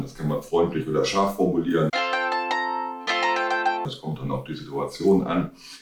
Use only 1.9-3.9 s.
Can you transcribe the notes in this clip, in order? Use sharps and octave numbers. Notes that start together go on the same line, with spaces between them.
C4 F4 A4 F5
G5
A5
A#5
A3 C4 F4 A4 A5
A#5
G5
G5
G5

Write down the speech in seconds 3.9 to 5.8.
Das kommt dann auf die Situation an.